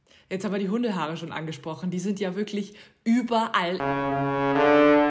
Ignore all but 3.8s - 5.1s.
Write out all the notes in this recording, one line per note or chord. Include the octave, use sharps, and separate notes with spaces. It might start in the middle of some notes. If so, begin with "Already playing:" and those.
Already playing: C#3
C#3
D3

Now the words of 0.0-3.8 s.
Jetzt haben wir die Hundehaare schon angesprochen. Die sind ja wirklich überall.